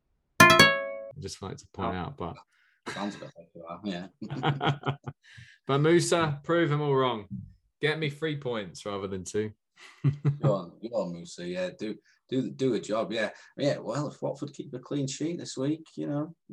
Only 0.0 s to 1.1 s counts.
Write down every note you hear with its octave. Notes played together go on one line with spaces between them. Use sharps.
F4
E5
C#5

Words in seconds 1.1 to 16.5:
I just like to point oh, out, but sounds a bit like you are, yeah. but Moussa, prove them all wrong. Get me three points rather than two. go on, go on, Moussa. Yeah, do do do a job. Yeah, yeah. Well, if Watford keep a clean sheet this week, you know